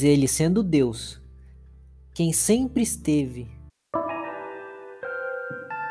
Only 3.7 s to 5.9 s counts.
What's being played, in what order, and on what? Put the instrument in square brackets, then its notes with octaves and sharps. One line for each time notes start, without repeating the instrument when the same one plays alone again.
[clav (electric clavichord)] E4 D5
[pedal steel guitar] G#5 A#5
G4 B4 A5
[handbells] B4 F6 [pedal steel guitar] C5 G5
[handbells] A5 F6 A6